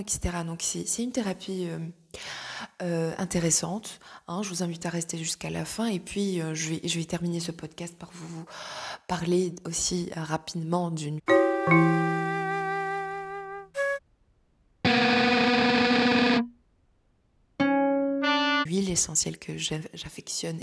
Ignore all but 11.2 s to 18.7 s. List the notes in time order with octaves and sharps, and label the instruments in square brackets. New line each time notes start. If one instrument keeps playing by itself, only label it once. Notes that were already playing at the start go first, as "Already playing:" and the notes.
[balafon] E4 F#4 C#5 [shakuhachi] G4
[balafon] E3 E4
[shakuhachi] C#5
[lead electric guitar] A#3 B3
[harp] C#4
[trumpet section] D4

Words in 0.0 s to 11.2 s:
etc. Donc c'est une thérapie euh, intéressante. Hein. je vous invite à rester jusqu'à la fin et puis euh, je, vais, je vais terminer ce podcast par vous parler aussi rapidement d'une